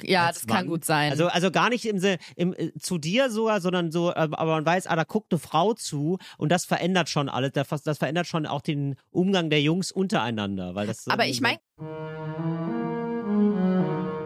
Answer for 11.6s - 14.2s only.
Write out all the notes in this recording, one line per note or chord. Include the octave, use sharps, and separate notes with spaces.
D#3
E3
A#3
G#3
F#3
D#3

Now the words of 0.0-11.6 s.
Ja, das kann Mann. gut sein. Also also gar nicht im im, äh, zu dir sogar, sondern so, äh, aber man weiß, ah, da guckt eine Frau zu und das verändert schon alles. Das, verändert schon auch den Umgang der Jungs untereinander, weil das so aber ich meine